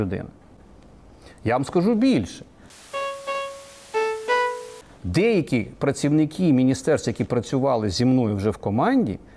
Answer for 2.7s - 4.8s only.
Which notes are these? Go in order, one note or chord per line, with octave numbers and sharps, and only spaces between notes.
C#5
C#5
A4
B4